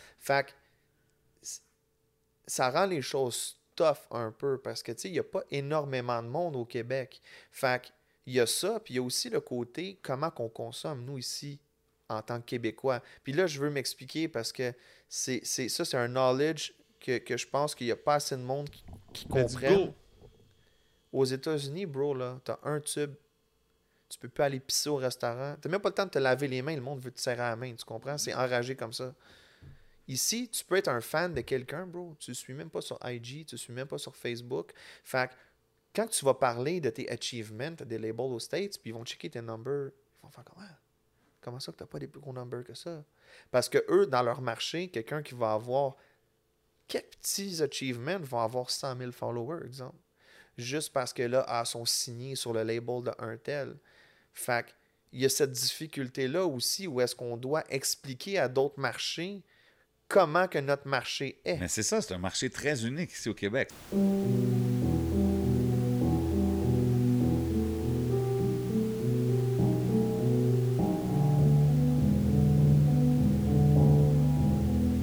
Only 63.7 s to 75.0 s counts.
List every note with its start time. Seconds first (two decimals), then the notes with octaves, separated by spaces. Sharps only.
63.92 G3
64.22 B2
64.52 B3
64.82 E2
65.12 G3
65.41 B2
65.72 B3
66.01 E2
66.31 G3
66.61 B2
66.91 B3
67.20 E2
67.50 A3
67.81 B2
68.10 G4
68.40 B1
68.69 A3
69.00 B2
69.29 G4
69.59 B1
69.88 A3
70.19 B2
70.48 G4
70.79 B1
71.08 D3
71.38 D2
71.68 B3
71.98 E1
72.27 D3
72.57 D2
72.87 B3
73.17 E1
73.47 D3
73.76 D2
74.06 B3
74.37 E1
74.66 B3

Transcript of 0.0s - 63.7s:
Fait que ça rend les choses tough un peu parce que, tu sais, il n'y a pas énormément de monde au Québec. Fait que, il y a ça, puis il y a aussi le côté comment qu'on consomme, nous, ici, en tant que Québécois. Puis là, je veux m'expliquer parce que c'est, c'est, ça, c'est un knowledge que, que je pense qu'il n'y a pas assez de monde qui, qui comprenne. Aux États-Unis, bro, là, t'as un tube. Tu peux plus aller pisser au restaurant. T'as même pas le temps de te laver les mains. Le monde veut te serrer à la main, tu comprends? C'est enragé comme ça. Ici, tu peux être un fan de quelqu'un, bro. Tu ne suis même pas sur IG, tu ne suis même pas sur Facebook. Fait que quand tu vas parler de tes achievements, des labels aux States, puis ils vont checker tes numbers, ils vont faire comment? Comment ça que tu n'as pas des plus gros numbers que ça? Parce que eux, dans leur marché, quelqu'un qui va avoir quelques petits achievements va avoir 100 000 followers, exemple? Juste parce que là, ah, sont signés sur le label de un tel. Fait il y a cette difficulté-là aussi où est-ce qu'on doit expliquer à d'autres marchés comment que notre marché est. Mais c'est ça, c'est un marché très unique ici au Québec.